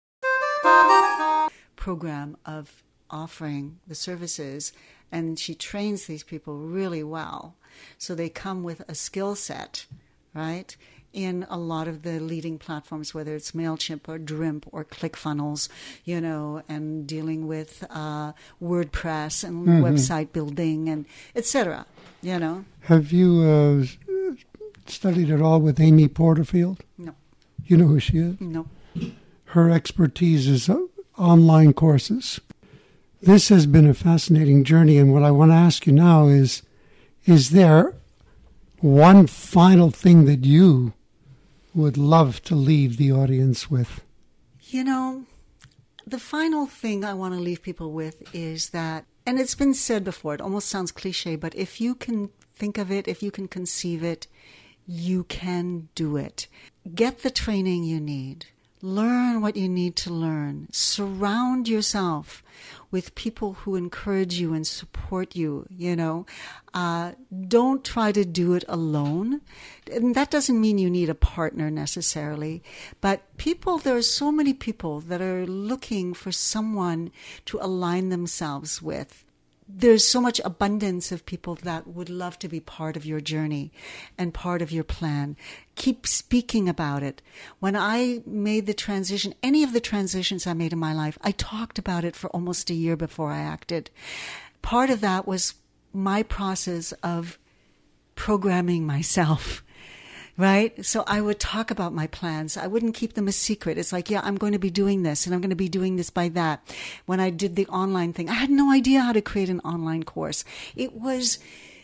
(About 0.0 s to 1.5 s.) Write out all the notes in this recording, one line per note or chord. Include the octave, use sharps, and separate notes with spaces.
C5
D5
D#4 F4 C5
G4 A#5
G#5
D#4